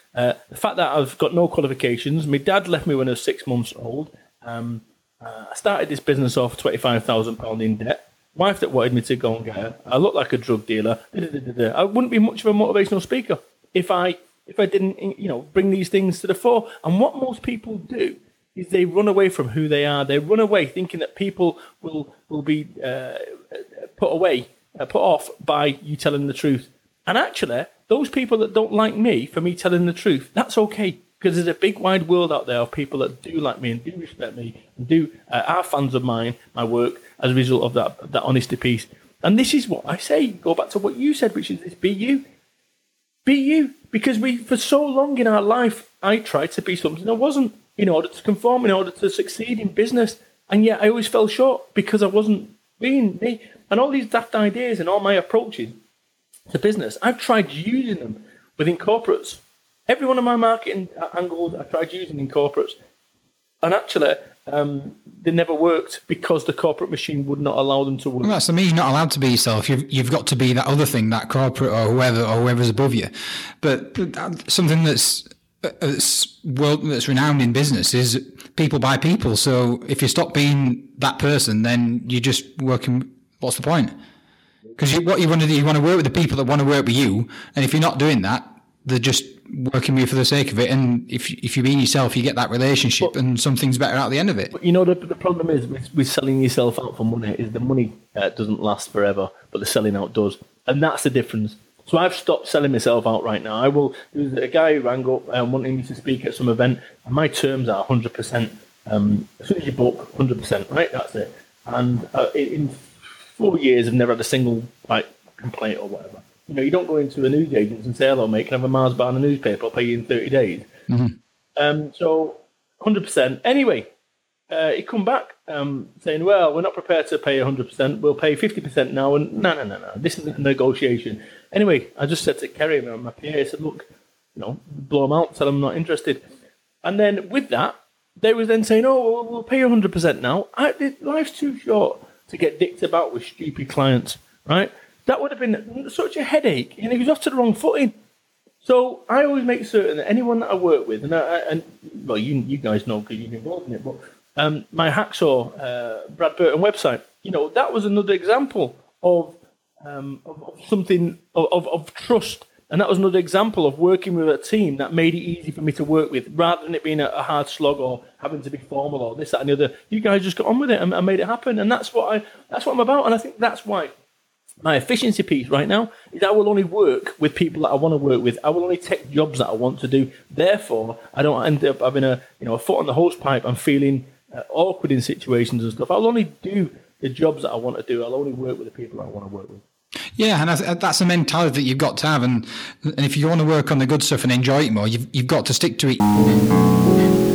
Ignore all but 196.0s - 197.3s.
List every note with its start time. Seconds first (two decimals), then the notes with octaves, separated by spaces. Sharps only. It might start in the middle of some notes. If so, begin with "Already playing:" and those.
Already playing: G#2
196.15 B2 A3 D4 A4
196.50 F#2 B2 A3 D4 A4
196.85 E3 G#3 C#4 F#4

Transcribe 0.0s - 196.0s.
Uh, the fact that I've got no qualifications, my dad left me when I was six months old. Um, uh, I started this business off £25,000 in debt. Wife that wanted me to go and get her. I look like a drug dealer. I wouldn't be much of a motivational speaker if I if I didn't, you know, bring these things to the fore. And what most people do is they run away from who they are. They run away thinking that people will will be uh, put away uh, put off by you telling the truth. And actually, those people that don't like me for me telling the truth, that's okay because there's a big wide world out there of people that do like me and do respect me and do uh, are fans of mine, my work as a result of that that honesty piece. And this is what I say. Go back to what you said, which is this: be you, be you. Because we, for so long in our life, I tried to be something I wasn't in order to conform, in order to succeed in business, and yet I always fell short because I wasn't being me. And all these daft ideas and all my approaches to business, I've tried using them within corporates. Every one of my marketing angles I tried using in corporates. And actually, um, they never worked because the corporate machine would not allow them to work. Well, that's the mean you're not allowed to be yourself. You've you've got to be that other thing, that corporate or whoever or whoever's above you. But something that's that's world that's renowned in business is people by people. So if you stop being that person, then you're just working what's the point? Because what you want to do, you want to work with the people that want to work with you, and if you're not doing that, they're just working with you for the sake of it. And if if you're being yourself, you get that relationship, but, and something's better out the end of it. But you know, the, the problem is with, with selling yourself out for money is the money uh, doesn't last forever, but the selling out does, and that's the difference. So I've stopped selling myself out right now. I will. There's a guy who rang up um, wanting me to speak at some event, and my terms are 100%. Um, as soon as you book, 100%, right? That's it. And uh, in four years, I've never had a single like complaint or whatever. You know, you don't go into a news agent and say, "Hello, mate, can I have a Mars bar in the newspaper? I'll pay you in 30 days." Mm-hmm. Um, so, 100%. Anyway, uh, he come back um, saying, "Well, we're not prepared to pay 100%. We'll pay 50% now." And no, no, no, no. This isn't a negotiation. Anyway, I just said to Kerry, my PA, I said, "Look, you know, blow them out, tell them I'm not interested." And then with that, they were then saying, "Oh, we'll pay you 100% now." I, life's too short to get dicked about with stupid clients, right? That would have been such a headache, and he was off to the wrong footing. So I always make certain that anyone that I work with, and, I, and well, you you guys know because you've been involved in it, but um, my Hacksaw uh, Brad Burton website, you know, that was another example of um, of, of, something of, of trust and that was another example of working with a team that made it easy for me to work with, rather than it being a, hard slog or having to be formal or this, that, and the other. You guys just got on with it and, and made it happen, and that's what I that's what I'm about. And I think that's why my efficiency piece right now is I will only work with people that I want to work with. I will only take jobs that I want to do. Therefore, I don't end up having a you know a foot on the hose pipe and feeling uh, awkward in situations and stuff. I'll only do the jobs that I want to do. I'll only work with the people I want to work with. Yeah, and that's a mentality that you've got to have, and and if you want to work on the good stuff and enjoy it more, you've you've got to stick to it.